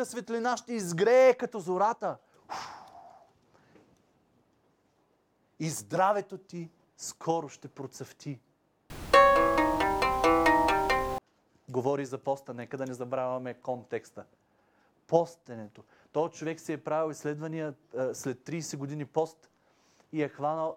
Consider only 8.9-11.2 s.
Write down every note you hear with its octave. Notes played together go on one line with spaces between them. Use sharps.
C4 C#5
E3
D#4
G3
C4
E3
D#4
G3
C4